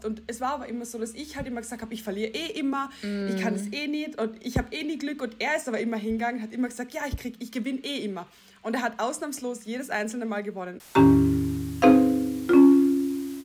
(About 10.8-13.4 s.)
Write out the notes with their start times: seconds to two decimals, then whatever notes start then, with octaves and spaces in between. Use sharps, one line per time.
10.95 E2 A2 D#3 C#4 G4 A#5
11.82 C4 D#4 G#4 B4 C5 F5
12.49 C#4 F4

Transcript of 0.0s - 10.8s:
Und es war aber immer so, dass ich halt immer gesagt habe, ich verliere eh immer, mm. ich kann es eh nicht und ich habe eh nie Glück. Und er ist aber immer hingegangen, hat immer gesagt, ja, ich krieg, ich gewinne eh immer. Und er hat ausnahmslos jedes einzelne Mal gewonnen.